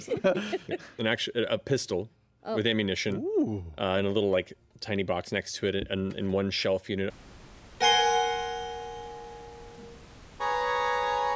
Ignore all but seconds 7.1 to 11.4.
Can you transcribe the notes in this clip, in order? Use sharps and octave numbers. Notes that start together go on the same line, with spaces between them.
A#4 F#5 G#5 C6
G#4 B4 C#5 G#5 A#5 C#6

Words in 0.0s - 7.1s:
person. an actual a pistol Oh. with ammunition, uh, and a little like tiny box next to it, and in one shelf unit